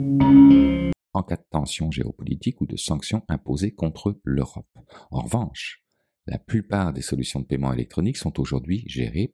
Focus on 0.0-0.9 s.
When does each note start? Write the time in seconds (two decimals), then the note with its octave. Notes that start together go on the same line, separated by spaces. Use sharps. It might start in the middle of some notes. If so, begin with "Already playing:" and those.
Already playing: C#3
0.20 C#2 C#4
0.50 F3